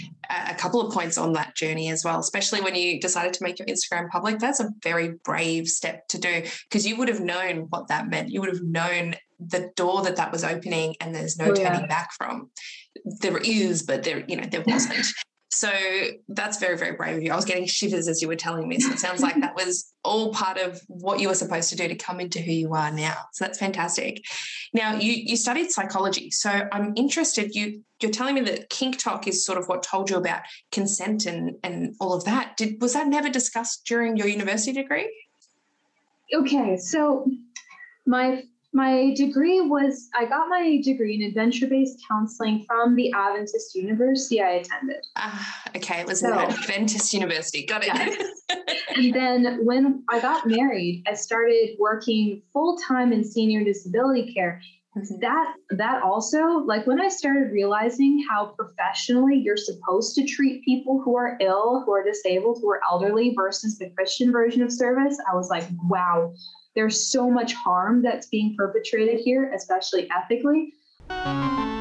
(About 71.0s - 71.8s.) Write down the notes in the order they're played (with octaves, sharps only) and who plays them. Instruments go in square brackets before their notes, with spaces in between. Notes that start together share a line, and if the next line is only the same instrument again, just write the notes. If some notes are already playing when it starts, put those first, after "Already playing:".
[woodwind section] D#4 [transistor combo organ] F#4
[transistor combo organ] C#3 [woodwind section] C#4
[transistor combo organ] C4
A3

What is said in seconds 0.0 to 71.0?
a couple of points on that journey as well, especially when you decided to make your Instagram public. That's a very brave step to do because you would have known what that meant. You would have known the door that that was opening and there's no oh, turning yeah. back from. There is, but there, you know, there wasn't. So that's very, very brave of you. I was getting shivers as you were telling me. So it sounds like that was all part of what you were supposed to do to come into who you are now. So that's fantastic. Now you you studied psychology. So I'm interested, you you're telling me that KinkTok is sort of what told you about consent and, and all of that. Did was that never discussed during your university degree? Okay, so my my degree was, I got my degree in adventure based counseling from the Adventist University I attended. Ah, okay. It was so, Adventist University. Got it. and then when I got married, I started working full time in senior disability care. Mm-hmm. That that also like when I started realizing how professionally you're supposed to treat people who are ill, who are disabled, who are elderly versus the Christian version of service, I was like, wow, there's so much harm that's being perpetrated here, especially ethically.